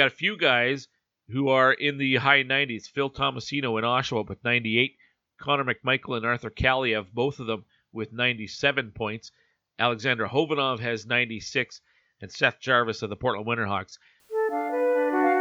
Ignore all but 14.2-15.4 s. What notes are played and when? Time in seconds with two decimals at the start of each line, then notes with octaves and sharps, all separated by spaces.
14.30 A4
14.50 D4 F5
14.71 B4
14.91 D4
15.11 F#4
15.22 F5